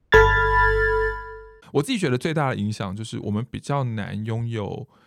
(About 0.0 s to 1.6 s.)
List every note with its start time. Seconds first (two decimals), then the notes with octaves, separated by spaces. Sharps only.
0.12 G1 A4 B5 F6 G#6 A6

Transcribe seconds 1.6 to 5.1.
我自己觉得最大的影响就是我们比较难拥有